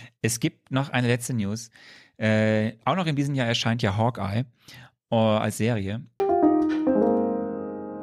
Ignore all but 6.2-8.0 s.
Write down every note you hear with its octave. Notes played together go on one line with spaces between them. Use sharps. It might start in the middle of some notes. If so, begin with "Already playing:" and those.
Already playing: G4
F4
D#4
C4
G#3
A#3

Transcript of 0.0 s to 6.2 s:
Es gibt noch eine letzte News. Äh, auch noch in diesem Jahr erscheint ja Hawkeye äh, als Serie.